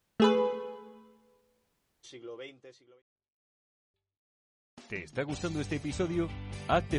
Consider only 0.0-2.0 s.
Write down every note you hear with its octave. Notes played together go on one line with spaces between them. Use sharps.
A3 G#4 B4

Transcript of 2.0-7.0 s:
siglo XX, siglo ¿Te está gustando este episodio? Hazte